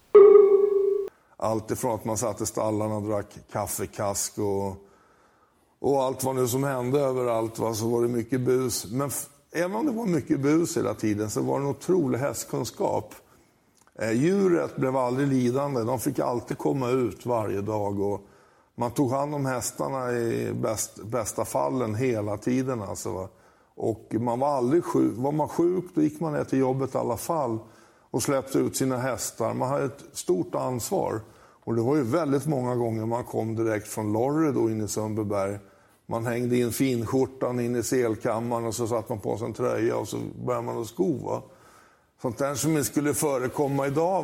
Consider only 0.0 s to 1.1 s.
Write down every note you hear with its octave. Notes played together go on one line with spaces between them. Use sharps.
G4 G#4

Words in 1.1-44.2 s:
allt ifrån att man satt i stallarna och drack kaffekask och, och allt vad nu som hände överallt va? så var det mycket bus. Men även om det var mycket bus hela tiden så var det en otrolig hästkunskap. Eh, djuret blev aldrig lidande. De fick alltid komma ut varje dag. Och man tog hand om hästarna i bäst, bästa fallen hela tiden. Alltså, va? Och man var aldrig sjuk. Var man sjuk då gick man ner till jobbet i alla fall och släppte ut sina hästar. Man hade ett stort ansvar. Och det var ju väldigt många gånger man kom direkt från Lorry då in i Sundbyberg. Man hängde in finskjortan in i selkammaren och så satte man på sig en tröja och så började man att sko. Va? Sånt där som inte skulle förekomma idag.